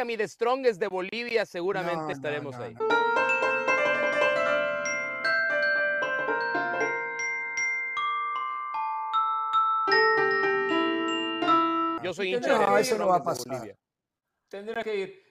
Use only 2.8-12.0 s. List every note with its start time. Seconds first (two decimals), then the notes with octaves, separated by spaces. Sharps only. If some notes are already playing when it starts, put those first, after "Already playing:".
Already playing: A4
2.90 A#4 F6
3.16 C5
3.29 E7
3.42 C5
3.68 C5 C7
3.78 D5
3.85 C5
3.95 D5
4.03 C5
4.07 C7
4.12 D5
4.21 C5
4.36 E5
4.46 D5 F6
4.85 C7
5.24 E5 G6
5.50 D5
5.63 G6
5.75 D5
6.02 C5 C6
6.19 C5
6.28 A#4
6.41 G6
6.55 F4
6.73 C5
6.80 A#4 C7
7.19 C7
7.57 C7
7.97 D6
8.36 C6
8.74 A5
9.14 E6
9.53 E6
9.87 G4
9.92 A4 A#6
10.17 G4
10.31 A#6
10.43 G4
10.69 E4 F7
11.08 F7
11.42 F4
11.48 E4 E6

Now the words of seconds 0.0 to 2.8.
mi The Strongest de Bolivia, seguramente estaremos ahí.